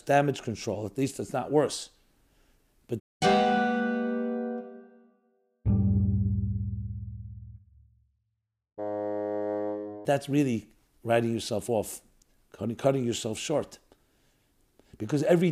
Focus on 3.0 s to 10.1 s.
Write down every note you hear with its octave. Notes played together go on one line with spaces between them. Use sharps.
G#3 A#3 G4 B4 F#5
C#2 F#2 A2 G3
G#2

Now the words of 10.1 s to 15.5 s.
that's really writing yourself off, cutting, cutting yourself short. Because every